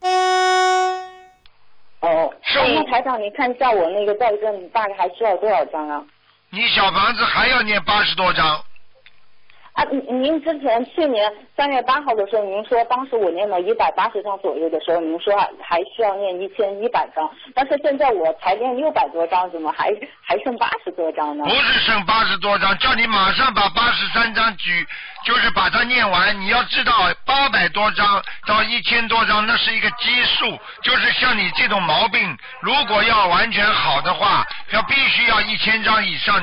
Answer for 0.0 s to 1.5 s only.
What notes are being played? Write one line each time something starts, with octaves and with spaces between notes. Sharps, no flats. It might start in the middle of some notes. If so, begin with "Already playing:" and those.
F#4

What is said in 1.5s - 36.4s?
哦，收那台长，你看一下我那个躁郁症大概还需要多少张啊？你小房子还要念八十多章，啊，您您之前去年三月八号的时候，您说当时我念了一百八十张左右的时候，您说还需要念一千一百张，但是现在我才念六百多张，怎么还还剩八十多张呢不？是剩八十多张，叫你马上把八十三张举，就是把它念完。你要知道，八百多张到一千多张，那是一个基数，就是像你这种毛病，如果要完全好的话，要必须要一千张以上。